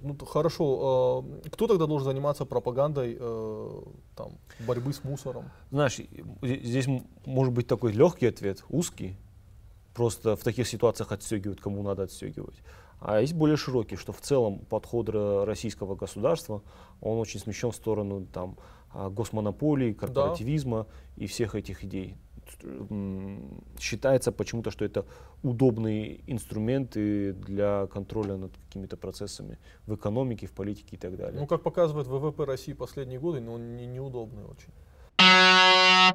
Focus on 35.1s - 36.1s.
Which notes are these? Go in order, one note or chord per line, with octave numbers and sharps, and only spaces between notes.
F#3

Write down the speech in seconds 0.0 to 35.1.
Ну, то хорошо, э, кто тогда должен заниматься пропагандой э, там, борьбы с мусором? Знаешь, здесь может быть такой легкий ответ, узкий. Просто в таких ситуациях отстегивают, кому надо отстегивать. А есть более широкий, что в целом подход ро- российского государства, он очень смещен в сторону там, а, госмонополии, корпоративизма и всех этих идей. Считается почему-то, что это удобные инструменты для контроля над какими-то процессами в экономике, в политике и так далее. Ну, как показывает ВВП России последние годы, но он не, неудобный очень.